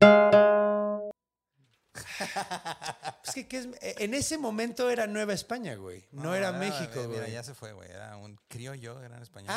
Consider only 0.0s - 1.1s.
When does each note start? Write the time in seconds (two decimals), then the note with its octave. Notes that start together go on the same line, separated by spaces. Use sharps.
0.02 G#3 F5
0.32 G#3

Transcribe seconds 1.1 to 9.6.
Es que. Eh, en ese momento era Nueva España, güey. No, era México, eh, Mira, güey. ya se fue, güey. Era un criollo, eran españoles.